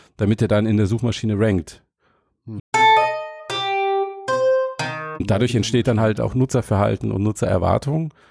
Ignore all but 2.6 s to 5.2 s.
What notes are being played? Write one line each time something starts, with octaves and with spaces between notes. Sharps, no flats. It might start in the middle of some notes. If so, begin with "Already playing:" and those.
A4
D#5
G4
C5
D#3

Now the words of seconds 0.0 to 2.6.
damit er dann in der Suchmaschine rankt. Mhm.